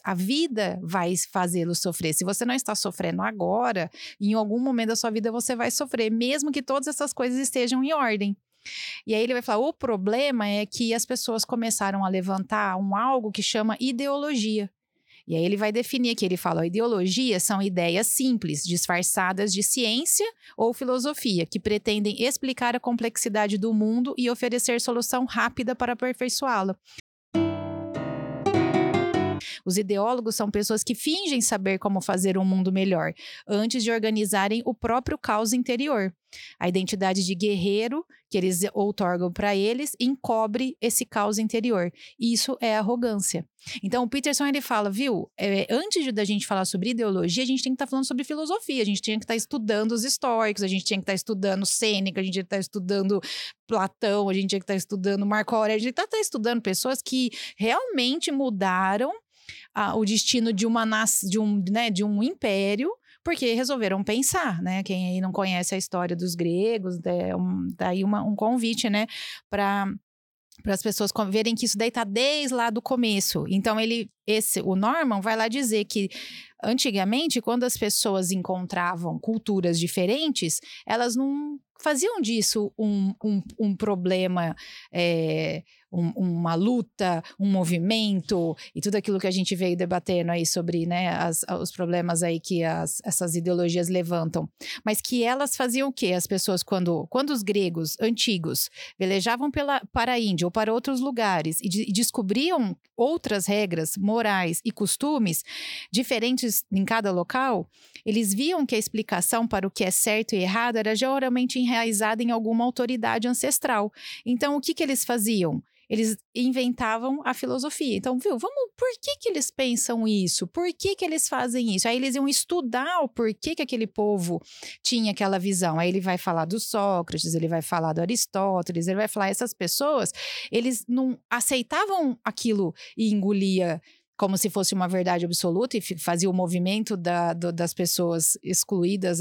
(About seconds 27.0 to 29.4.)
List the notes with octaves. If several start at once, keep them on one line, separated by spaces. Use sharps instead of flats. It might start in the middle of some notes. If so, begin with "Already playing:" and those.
G2 D#3 D4 E4
D2 C3 D#3
G4
D2 C3 D#3 E4 F#4
E4 F#4
F4 G4
G2 D3 E4 F#4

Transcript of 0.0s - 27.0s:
A vida vai fazê-los sofrer. Se você não está sofrendo agora, em algum momento da sua vida você vai sofrer, mesmo que todas essas coisas estejam em ordem. E aí ele vai falar: o problema é que as pessoas começaram a levantar um algo que chama ideologia. E aí ele vai definir aqui, ele fala, ideologias são ideias simples, disfarçadas de ciência ou filosofia, que pretendem explicar a complexidade do mundo e oferecer solução rápida para aperfeiçoá-la.